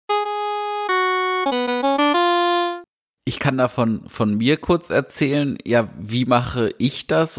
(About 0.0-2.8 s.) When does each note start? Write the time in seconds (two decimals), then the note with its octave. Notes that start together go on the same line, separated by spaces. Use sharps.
0.09 G#4
0.25 G#4
0.88 F#4
1.46 C#4
1.52 B3
1.67 B3
1.83 C#4
1.98 D4
2.14 F4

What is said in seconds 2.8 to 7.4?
Ich kann davon von mir kurz erzählen, ja, wie mache ich das?